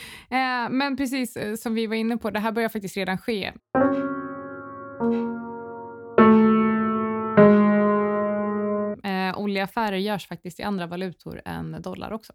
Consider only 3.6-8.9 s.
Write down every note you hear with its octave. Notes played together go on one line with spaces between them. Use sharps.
C4
C#4
A#3
A3
G#3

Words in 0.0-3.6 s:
Eh, men precis eh, som vi var inne på, det här börjar faktiskt redan ske.